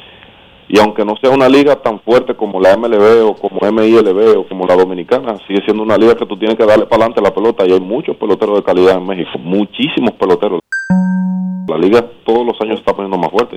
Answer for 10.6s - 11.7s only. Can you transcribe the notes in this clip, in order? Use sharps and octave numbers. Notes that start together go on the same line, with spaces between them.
G6
F#3